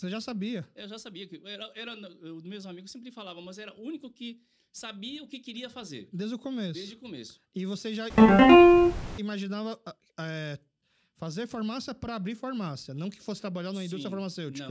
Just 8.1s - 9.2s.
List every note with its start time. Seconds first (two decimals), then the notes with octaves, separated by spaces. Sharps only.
8.18 A3
8.28 G3
8.39 C4
8.49 F4